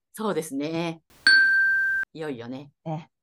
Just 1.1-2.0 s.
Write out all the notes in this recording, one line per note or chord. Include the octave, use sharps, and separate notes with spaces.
G6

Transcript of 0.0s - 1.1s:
そうですね。